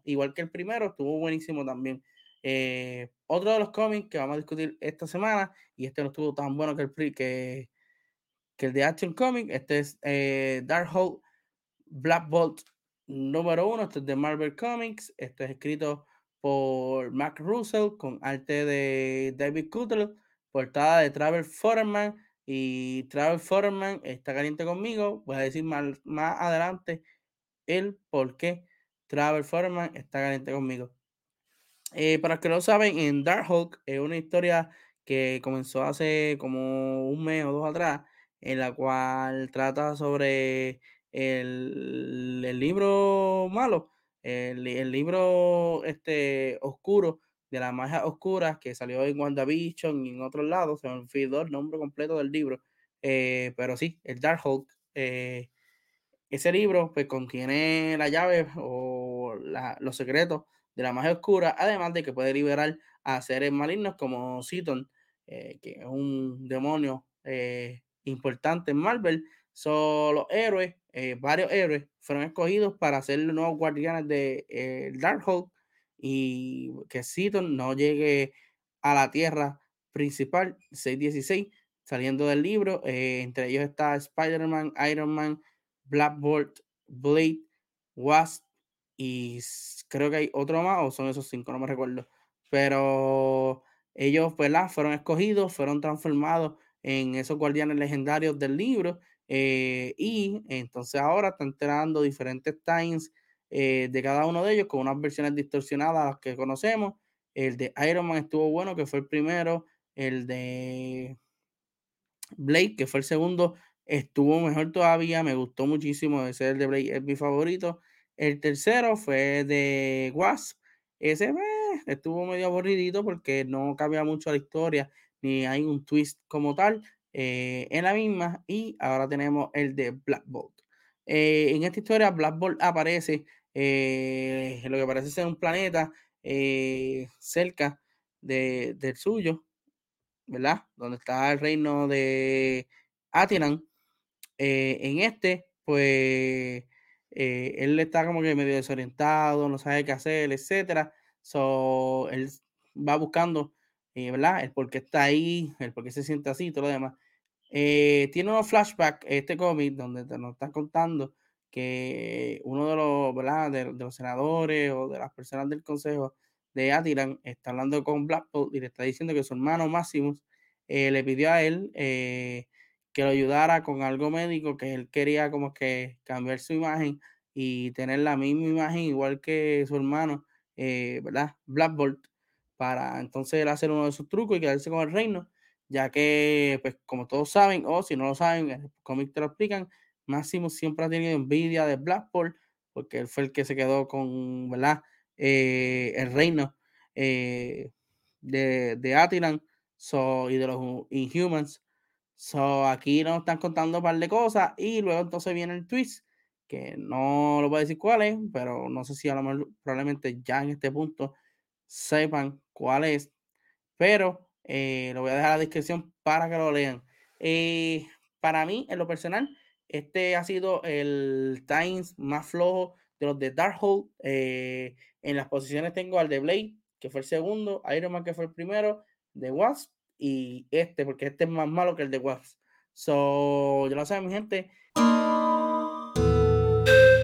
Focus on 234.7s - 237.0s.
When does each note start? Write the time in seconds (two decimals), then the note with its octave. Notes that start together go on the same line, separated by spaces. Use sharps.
234.76 A#3 D4 D#4 B5 C6 D6 D#6
235.96 D#2 A2 E3 B3 A4
236.66 C5